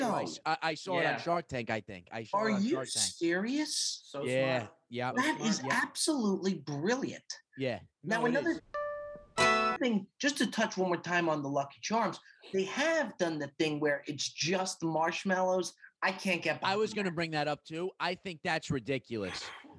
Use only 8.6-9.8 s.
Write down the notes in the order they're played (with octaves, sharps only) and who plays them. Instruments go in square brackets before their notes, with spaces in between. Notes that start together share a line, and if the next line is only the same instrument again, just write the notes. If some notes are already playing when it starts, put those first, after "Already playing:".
[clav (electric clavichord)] D5
[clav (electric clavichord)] A3 F#4 [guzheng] B3 B4 B5 [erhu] E6